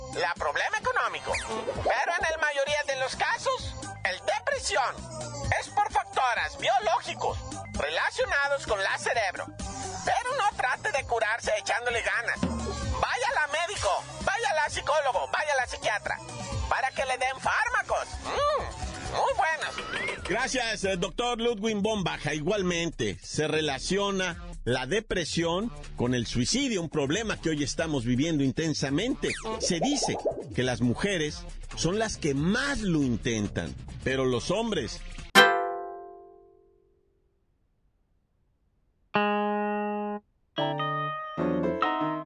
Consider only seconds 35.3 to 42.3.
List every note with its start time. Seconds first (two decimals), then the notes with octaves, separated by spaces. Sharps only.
35.35 F4 G4 A4 B4 C5 G5
39.15 G#3
40.58 D3 E4 D5 G5 A#5
40.79 D#5
41.37 E2 F3 F#3 D4 C#5
41.63 E4 A4 C5
41.82 D#4 E5 F#5 A#5 C6 D#6 E6 A#6
42.00 D#3